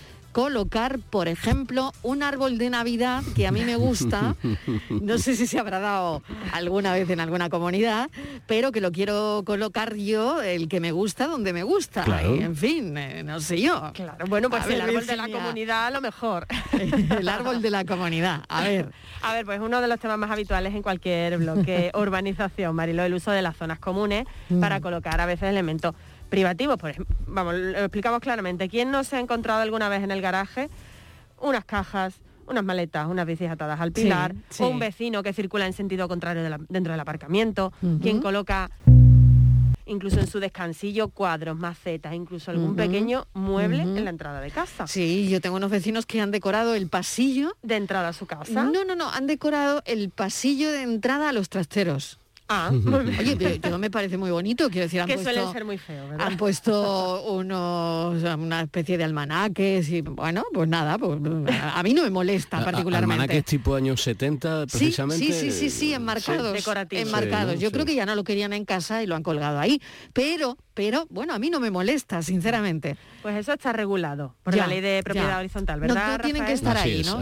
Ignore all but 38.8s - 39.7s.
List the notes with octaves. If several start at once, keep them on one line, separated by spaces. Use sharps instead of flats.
B1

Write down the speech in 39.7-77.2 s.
incluso en su descansillo cuadros, macetas, incluso algún pequeño mueble en la entrada de casa. Sí, yo tengo unos vecinos que han decorado el pasillo. ¿De entrada a su casa? No, no, no, han decorado el pasillo de entrada a los trasteros. Ah. Oye, pero yo me parece muy bonito, quiero decir, han que puesto, suelen ser muy feos, ¿verdad? han puesto unos, una especie de almanaques y bueno, pues nada, pues, a mí no me molesta particularmente. Almanaques tipo años 70, Sí, precisamente. sí, sí, sí, sí, enmarcados. Decorativos. enmarcados. Sí, ¿no? Yo Sí. creo que ya no lo querían en casa y lo han colgado ahí. Pero, pero, bueno, a mí no me molesta, sinceramente. Pues eso está regulado por Ya, la ley de propiedad ya. horizontal, ¿verdad? No, tienen que estar Así ahí, es, ¿no?